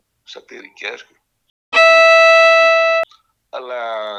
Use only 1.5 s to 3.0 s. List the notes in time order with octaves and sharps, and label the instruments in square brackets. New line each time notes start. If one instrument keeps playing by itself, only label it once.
[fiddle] E5